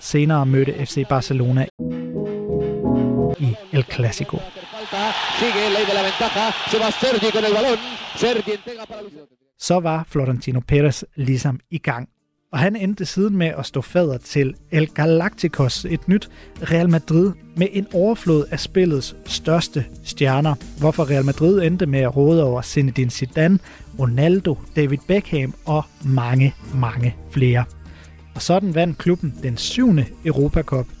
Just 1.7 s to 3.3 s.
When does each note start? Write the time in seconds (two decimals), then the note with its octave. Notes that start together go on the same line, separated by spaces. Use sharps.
1.79 E3 B3 D#4
2.13 D#3 G#3 D#4
2.48 C#3 E3 G#3 D#4
2.83 B2 G#3 C#4 E4
3.17 C#3 E3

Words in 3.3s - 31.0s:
i El Clasico. Så var Florentino Perez ligesom i gang og han endte siden med at stå fader til El Galacticos, et nyt Real Madrid med en overflod af spillets største stjerner, hvorfor Real Madrid endte med at råde over Zinedine Zidane, Ronaldo, David Beckham og mange, mange flere. Og sådan vandt klubben den syvende Europacup